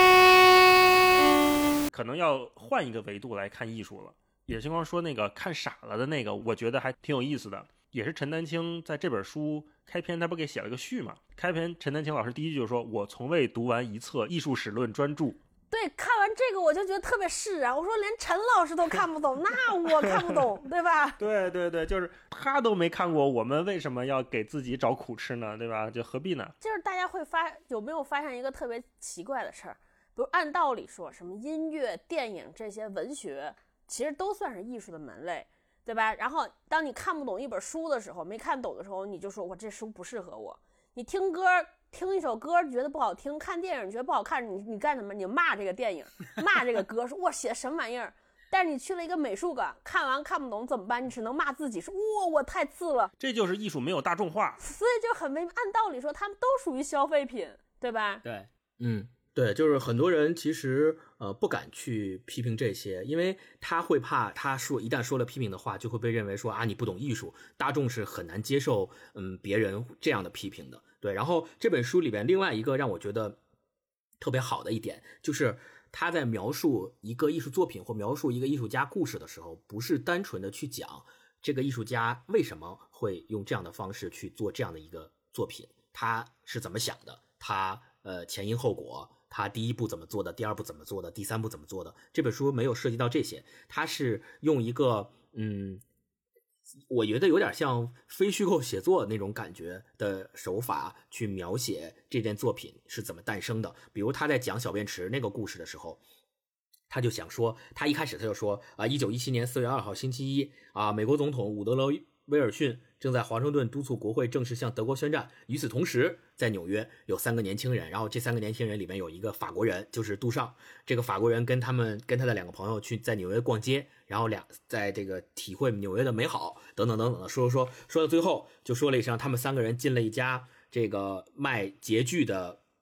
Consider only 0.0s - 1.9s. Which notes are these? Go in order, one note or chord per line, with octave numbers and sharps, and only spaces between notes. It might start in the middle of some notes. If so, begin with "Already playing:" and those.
Already playing: F#4
D4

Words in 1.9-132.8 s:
可能要换一个维度来看艺术了。野星光说那个看傻了的那个，我觉得还挺有意思的，也是陈丹青在这本书开篇，他不给写了个序嘛？开篇陈丹青老师第一句就说：“我从未读完一册艺术史论专著。”对，看完这个我就觉得特别释然。我说连陈老师都看不懂， 那我看不懂，对吧？对对对，就是他都没看过，我们为什么要给自己找苦吃呢？对吧？就何必呢？就是大家会发有没有发现一个特别奇怪的事儿？比如按道理说什么音乐、电影这些文学，其实都算是艺术的门类，对吧？然后当你看不懂一本书的时候，没看懂的时候，你就说我这书不适合我。你听歌。听一首歌觉得不好听，看电影觉得不好看，你你干什么？你骂这个电影，骂这个歌，说我写什么玩意儿？但是你去了一个美术馆，看完看不懂怎么办？你只能骂自己，说哇我太次了。这就是艺术没有大众化，所以就很没按道理说，他们都属于消费品，对吧？对，嗯。对，就是很多人其实呃不敢去批评这些，因为他会怕他说一旦说了批评的话，就会被认为说啊你不懂艺术，大众是很难接受嗯别人这样的批评的。对，然后这本书里边另外一个让我觉得特别好的一点，就是他在描述一个艺术作品或描述一个艺术家故事的时候，不是单纯的去讲这个艺术家为什么会用这样的方式去做这样的一个作品，他是怎么想的，他呃前因后果。他第一步怎么做的？第二步怎么做的？第三步怎么做的？这本书没有涉及到这些，他是用一个嗯，我觉得有点像非虚构写作那种感觉的手法去描写这件作品是怎么诞生的。比如他在讲小便池那个故事的时候，他就想说，他一开始他就说啊，一九一七年四月二号星期一啊，美国总统伍德罗。威尔逊正在华盛顿督促国会正式向德国宣战。与此同时，在纽约有三个年轻人，然后这三个年轻人里面有一个法国人，就是杜尚。这个法国人跟他们跟他的两个朋友去在纽约逛街，然后两在这个体会纽约的美好，等等等等的说说说，说到最后就说了一声，他们三个人进了一家这个卖洁具的